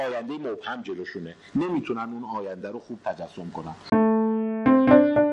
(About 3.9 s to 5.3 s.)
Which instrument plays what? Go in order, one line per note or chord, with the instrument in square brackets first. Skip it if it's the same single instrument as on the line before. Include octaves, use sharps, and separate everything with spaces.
[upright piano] A3
C4
C4
D4
D4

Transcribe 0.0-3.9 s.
آینده مبهم جلوشونه. نمی‌تونن اون آینده رو خوب تجسم کنن.